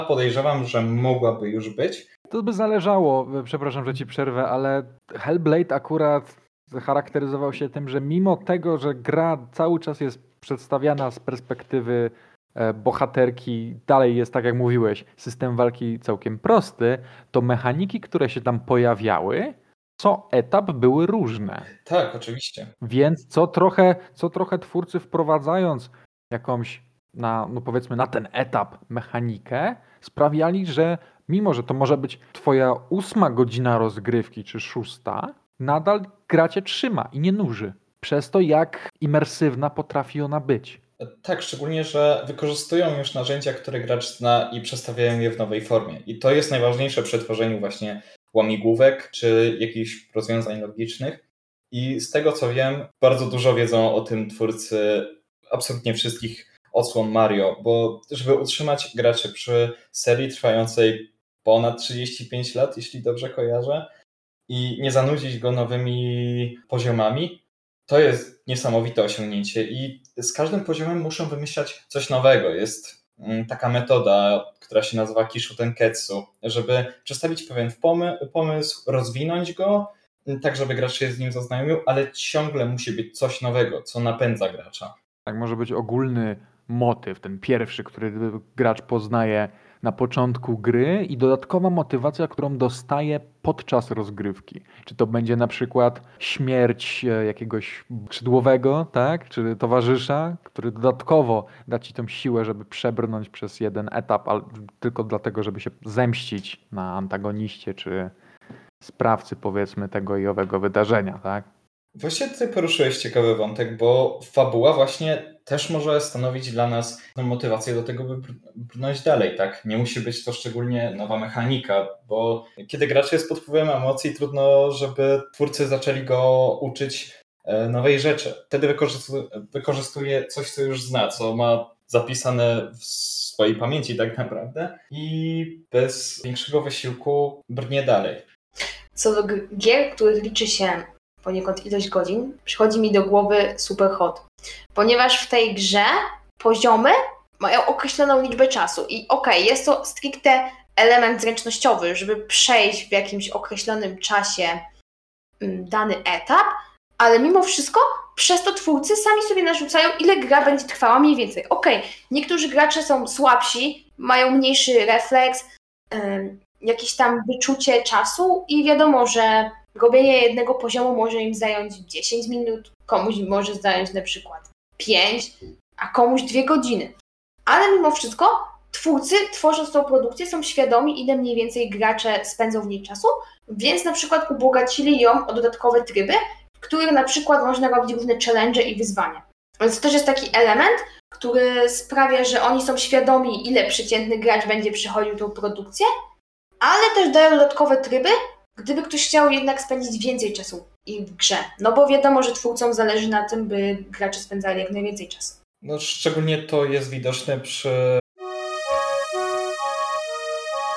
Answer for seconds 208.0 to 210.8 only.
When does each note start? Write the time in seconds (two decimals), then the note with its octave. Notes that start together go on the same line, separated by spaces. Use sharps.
208.18 F#4 D#5
208.65 C#5 G#5 C#6
209.12 F#4
209.58 C#5 G#5 C#6
210.05 A#4
210.52 C#5 G#5 C#6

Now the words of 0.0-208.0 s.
Podejrzewam, że mogłaby już być. To by zależało, przepraszam, że ci przerwę, ale Hellblade akurat charakteryzował się tym, że mimo tego, że gra cały czas jest przedstawiana z perspektywy e, bohaterki, dalej jest tak jak mówiłeś, system walki całkiem prosty, to mechaniki, które się tam pojawiały, co etap były różne. Tak, oczywiście. Więc co trochę, co trochę twórcy wprowadzając jakąś na, no powiedzmy, na ten etap mechanikę, sprawiali, że mimo, że to może być twoja ósma godzina rozgrywki, czy szósta, nadal gra cię trzyma i nie nuży. Przez to, jak imersywna potrafi ona być. Tak, szczególnie, że wykorzystują już narzędzia, które gracz zna i przestawiają je w nowej formie. I to jest najważniejsze przy tworzeniu właśnie łamigłówek czy jakichś rozwiązań logicznych. I z tego co wiem, bardzo dużo wiedzą o tym twórcy absolutnie wszystkich odsłon Mario, bo żeby utrzymać graczy przy serii trwającej ponad 35 lat, jeśli dobrze kojarzę, i nie zanudzić go nowymi poziomami, to jest niesamowite osiągnięcie. I z każdym poziomem muszą wymyślać coś nowego. Jest taka metoda, która się nazywa Kishu Tenketsu, żeby przedstawić pewien pomysł, rozwinąć go, mm, tak żeby gracz się z nim zaznajomił, ale ciągle musi być coś nowego, co napędza gracza. Tak, może być ogólny motyw, ten pierwszy, który gracz poznaje na początku gry i dodatkowa motywacja, którą dostaje podczas rozgrywki. Czy to będzie na przykład śmierć e, jakiegoś skrzydłowego, tak? czy towarzysza, który dodatkowo da ci tą siłę, żeby przebrnąć przez jeden etap, ale tylko dlatego, żeby się zemścić na antagoniście, czy sprawcy powiedzmy tego i owego wydarzenia, tak? Właśnie tutaj poruszyłeś ciekawy wątek, bo fabuła właśnie też może stanowić dla nas motywację do tego, by brnąć dalej, tak? Nie musi być to szczególnie nowa mechanika, bo kiedy gracz jest pod wpływem emocji, trudno, żeby twórcy zaczęli go uczyć e, nowej rzeczy. Wtedy wykorzystuje, wykorzystuje coś, co już zna, co ma zapisane w swojej pamięci tak naprawdę i bez większego wysiłku brnie dalej. Co do gier, których liczy się poniekąd ilość godzin, przychodzi mi do głowy Superhot. Ponieważ w tej grze poziomy mają określoną liczbę czasu i okej, okay, jest to stricte element zręcznościowy, żeby przejść w jakimś określonym czasie mm, dany etap, ale mimo wszystko przez to twórcy sami sobie narzucają, ile gra będzie trwała mniej więcej. Okej, okay, niektórzy gracze są słabsi, mają mniejszy refleks, jakieś tam wyczucie czasu i wiadomo, że robienie jednego poziomu może im zająć 10 minut, komuś może zająć na przykład 5, a komuś 2 godziny. Ale mimo wszystko twórcy, tworząc tą produkcję, są świadomi, ile mniej więcej gracze spędzą w niej czasu, więc na przykład ubogacili ją o dodatkowe tryby, w których na przykład można robić różne challenge i wyzwania. Więc to też jest taki element, który sprawia, że oni są świadomi, ile przeciętny gracz będzie przychodził tą produkcję, ale też dają dodatkowe tryby, gdyby ktoś chciał jednak spędzić więcej czasu w grze. No bo wiadomo, że twórcom zależy na tym, by gracze spędzali jak najwięcej czasu. No, szczególnie to jest widoczne przy,